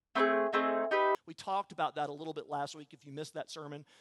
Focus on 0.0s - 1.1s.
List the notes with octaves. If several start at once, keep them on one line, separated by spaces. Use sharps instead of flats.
A3 C4 D#4 G#4
A3 C4 D#4 G#4
D#4 G4 B4 E5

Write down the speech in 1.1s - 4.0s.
We talked about that a little bit last week. If you missed that sermon,